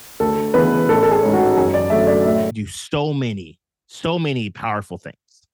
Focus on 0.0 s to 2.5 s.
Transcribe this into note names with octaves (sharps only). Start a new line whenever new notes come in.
D2 A4
C#3 E3 B3 B4
A1 A4
A4
G#4
G#2 G#3 C#4
F#4
F#2 G#4
D5
D3 F#3 A3 C#4 E5
D5
A2 E5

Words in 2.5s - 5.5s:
do so many, so many powerful things.